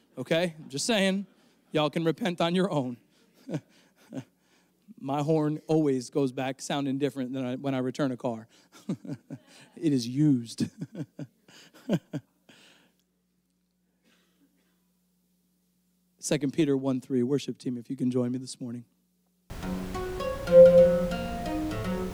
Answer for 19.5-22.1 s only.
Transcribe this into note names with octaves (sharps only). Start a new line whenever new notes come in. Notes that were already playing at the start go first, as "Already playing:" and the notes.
F#2
F#4
C#5
F3
F3
F#3
A#3
D#4
A2
F#3